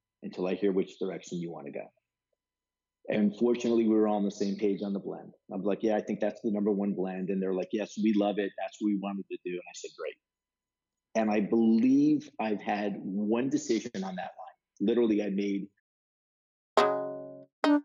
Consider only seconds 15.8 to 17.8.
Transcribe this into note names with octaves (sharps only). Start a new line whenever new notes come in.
C#3 F#3 G#3
D4 D#4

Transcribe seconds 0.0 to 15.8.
until I hear which direction you want to go. And fortunately, we were all on the same page on the blend. I'm like, yeah, I think that's the number one blend. And they're like, yes, we love it. That's what we wanted to do. And I said, great. And I believe I've had one decision on that line. Literally, I made